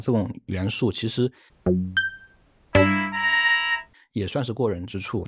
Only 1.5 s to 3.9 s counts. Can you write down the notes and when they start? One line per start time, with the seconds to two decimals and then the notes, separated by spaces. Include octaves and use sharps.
1.66 F#2
1.97 G6
2.75 G2 A#3 D4 E4
3.14 E4 A#5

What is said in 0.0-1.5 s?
这种元素其实